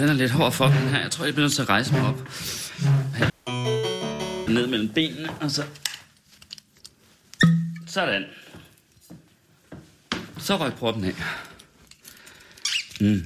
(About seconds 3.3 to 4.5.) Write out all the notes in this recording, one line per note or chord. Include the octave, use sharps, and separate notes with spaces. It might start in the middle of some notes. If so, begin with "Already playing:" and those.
B2
A3
F#3
D2
F#3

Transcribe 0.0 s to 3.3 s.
den er lidt hård for den her. Jeg tror, jeg bliver nødt til at rejse mig op. Have